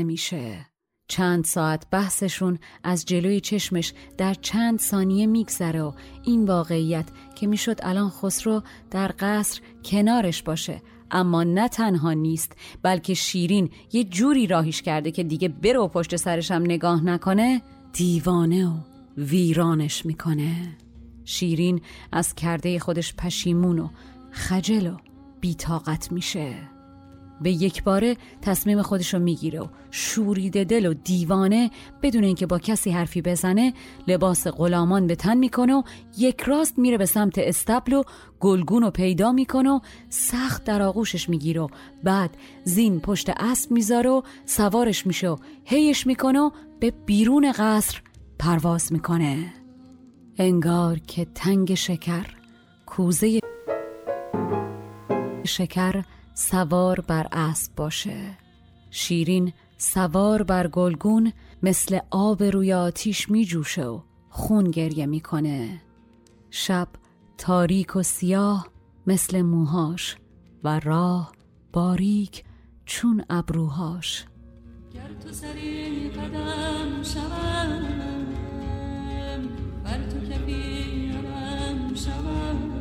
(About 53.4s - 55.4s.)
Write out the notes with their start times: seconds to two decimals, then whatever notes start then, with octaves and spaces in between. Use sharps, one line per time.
53.43 A#4
53.67 E4 A4 A#4 C#5 D#5 E5
54.07 F4 B4 C#5
54.33 G#2 C3 F3 F#3 G#3 A3
54.49 G#2 E4 G4 A#4 G#5
55.09 A#1 B2 G3 E4 C5 G#5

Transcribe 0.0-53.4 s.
میشه. چند ساعت بحثشون از جلوی چشمش در چند ثانیه میگذره و این واقعیت که می‌شد الان خسرو در قصر کنارش باشه اما نه تنها نیست بلکه شیرین یه جوری راهیش کرده که دیگه برو پشت سرشم نگاه نکنه دیوانه و ویرانش می‌کنه. شیرین از کرده خودش پشیمون و خجل و بیتاقت میشه. به یک باره تصمیم خودشو می‌گیره و شوریده دل و دیوانه بدون اینکه با کسی حرفی بزنه لباس غلامان به تن می‌کنه و یک راست میره به سمت استبل و گلگون رو پیدا می‌کنه و سخت در آغوشش می‌گیره و بعد زین پشت اسب می‌ذاره و سوارش میشه و هیش می‌کنه و به بیرون قصر پرواز می‌کنه. انگار که تنگ شکر کوزه